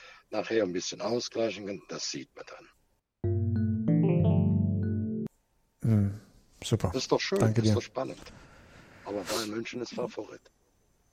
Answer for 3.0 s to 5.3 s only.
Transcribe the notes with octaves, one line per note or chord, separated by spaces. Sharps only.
G2 A#2
A3
D3 E3
G3
F3
G2 A3
G3
G2
A3